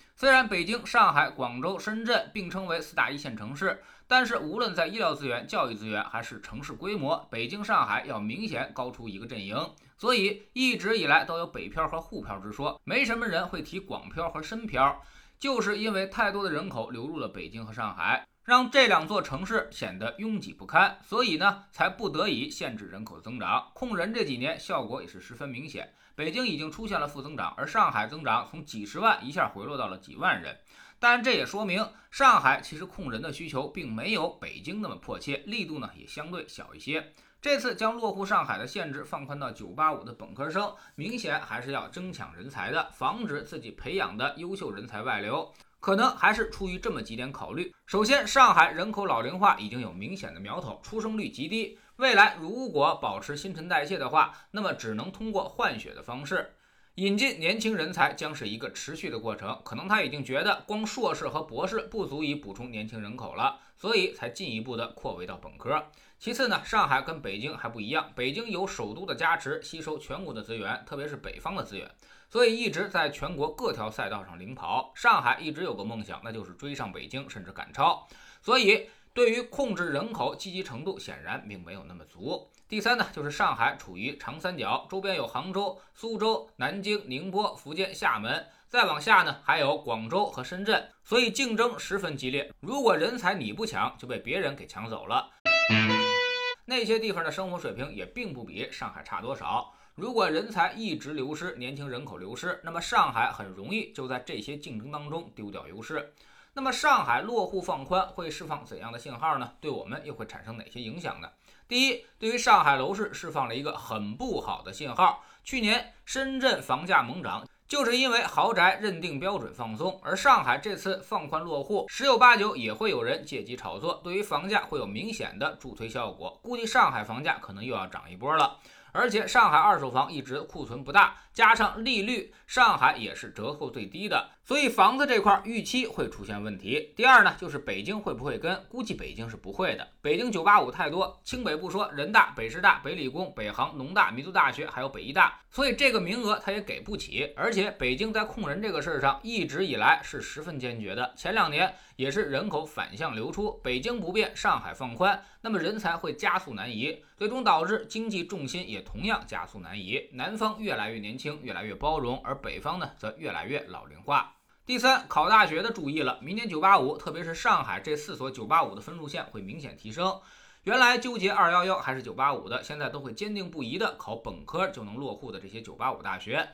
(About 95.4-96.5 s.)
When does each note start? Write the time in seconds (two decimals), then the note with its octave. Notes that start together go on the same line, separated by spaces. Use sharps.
95.46 E5
95.71 A2
95.90 B4